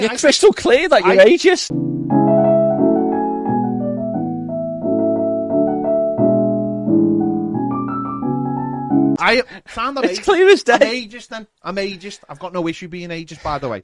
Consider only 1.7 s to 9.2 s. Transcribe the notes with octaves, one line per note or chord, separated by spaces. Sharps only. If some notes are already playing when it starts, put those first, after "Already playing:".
Already playing: C#3 E3 B3 D4
C#3 G#3 C#4 E4 G#5
E5
F#5
E5
F#5
F#3 A3 C#4 E4 E5
F#5
G#5
B2 G#3 B3 G#5
F#5
D5
E5
A2 E3 B3 F#5
E5
A2 F#3 A3 C#4 E4 E5
E5
E5
D3 F#3 A3 E5
F#5
E5
B2 G#3 D4 E5
A2 E3 G#3 D4
F#5
B2 G#3 C#4 G#5
D6
E6
D6
C#3 F#3 B3 G#5
G#5
A5
G#5
C#3 G#3 C#4 E4 F#5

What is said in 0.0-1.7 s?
You're I, crystal clear that you're I- ageist.